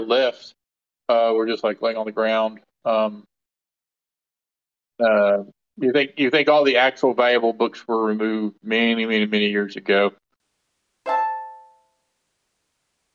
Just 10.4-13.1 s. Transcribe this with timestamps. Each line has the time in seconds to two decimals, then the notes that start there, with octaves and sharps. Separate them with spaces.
11.06 C5 E5 A5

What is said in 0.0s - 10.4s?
left uh, were just like laying on the ground. Um, uh, you think you think all the actual valuable books were removed many, many, many years ago.